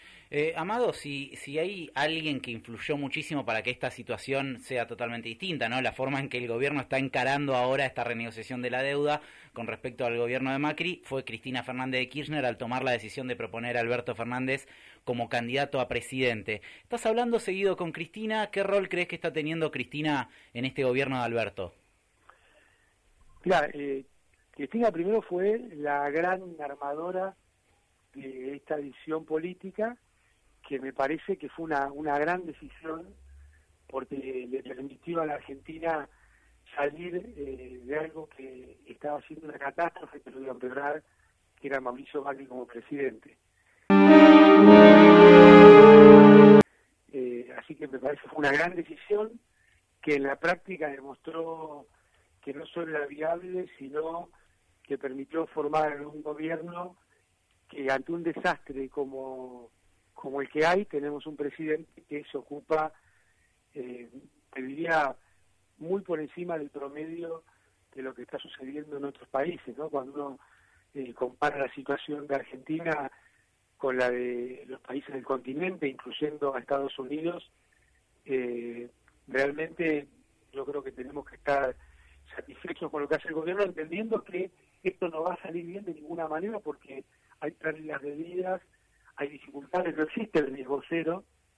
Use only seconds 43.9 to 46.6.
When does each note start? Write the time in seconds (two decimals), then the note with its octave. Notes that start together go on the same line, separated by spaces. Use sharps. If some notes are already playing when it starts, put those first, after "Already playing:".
Already playing: G3 D4
44.08 D#4
44.64 F3 G#3 D4 D#4
45.21 G#4
45.77 D3 G#3 D4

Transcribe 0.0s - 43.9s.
Eh, Amado, si, si hay alguien que influyó muchísimo para que esta situación sea totalmente distinta, ¿no? La forma en que el gobierno está encarando ahora esta renegociación de la deuda con respecto al gobierno de Macri fue Cristina Fernández de Kirchner al tomar la decisión de proponer a Alberto Fernández como candidato a presidente. Estás hablando seguido con Cristina, ¿qué rol crees que está teniendo Cristina en este gobierno de Alberto? Claro, eh, Cristina primero fue la gran armadora de esta visión política que me parece que fue una, una gran decisión porque le permitió a la Argentina salir eh, de algo que estaba siendo una catástrofe que lo iba a empeorar, que era Mauricio Macri como presidente.